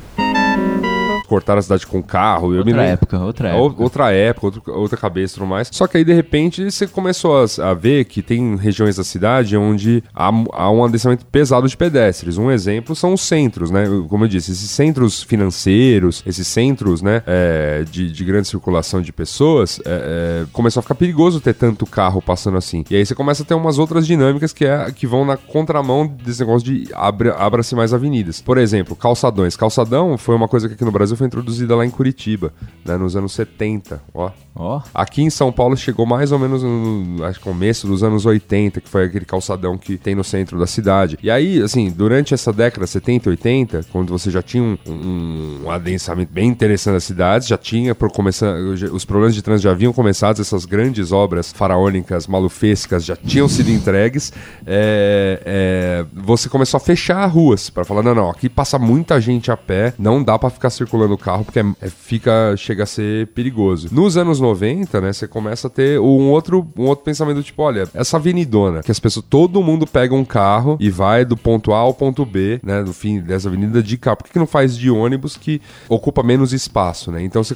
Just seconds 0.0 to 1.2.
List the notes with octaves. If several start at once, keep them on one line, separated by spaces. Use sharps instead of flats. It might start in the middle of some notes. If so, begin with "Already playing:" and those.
G#3 C4 D#4 A#5
G3 A5
F#3
A#3 G4 A#4 B5
G#3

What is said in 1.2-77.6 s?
cortar a cidade com carro. Outra lembro- época, outra ou- época. outra época, outro- outra cabeça e tudo mais. Só que aí, de repente, você começou a, a ver que tem regiões da cidade onde há, há um adensamento pesado de pedestres. Um exemplo são os centros, né? Como eu disse, esses centros financeiros, esses centros, né, é, de, de grande circulação de pessoas, é, é, começou a ficar perigoso ter tanto carro passando assim. E aí você começa a ter umas outras dinâmicas que, é, que vão na contramão desse negócio de abra- abra-se mais avenidas. Por exemplo, calçadões. Calçadão foi uma coisa que aqui no Brasil foi introduzida lá em Curitiba, né, nos anos 70, ó. Ó, Aqui em São Paulo chegou mais ou menos no acho começo dos anos 80, que foi aquele calçadão que tem no centro da cidade. E aí, assim, durante essa década 70 e 80, quando você já tinha um, um- um adensamento bem interessante das cidades, já tinha por começar, os problemas de trânsito já haviam começado, essas grandes obras faraônicas, malufescas já tinham sido entregues, é, é, você começou a fechar ruas para falar, não, não, aqui passa muita gente a pé, não dá para ficar circulando o carro porque é, é, fica chega a ser perigoso. Nos anos 90, né, você começa a ter um outro um outro pensamento tipo, olha, essa avenidona, que as pessoas, todo mundo pega um carro e vai do ponto A ao ponto B, né, no fim dessa avenida de carro. Por que, que não faz de ônibus que ocupa menos espaço, né? Então você